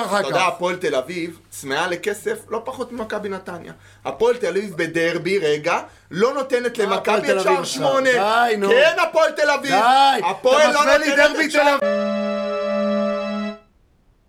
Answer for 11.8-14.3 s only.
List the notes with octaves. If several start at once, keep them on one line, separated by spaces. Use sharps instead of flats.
G#3 D5 E5 E6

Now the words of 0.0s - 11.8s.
אחר אתה יודע, כך. הפועל תל אביב צמאה לכסף לא פחות ממכבי נתניה. הפועל תל אביב בדרבי, רגע, לא נותנת הפועל למכבי את שער שמונה. די, נו. כן, הפועל תל אביב. די, הפועל לא לי נותנת את שער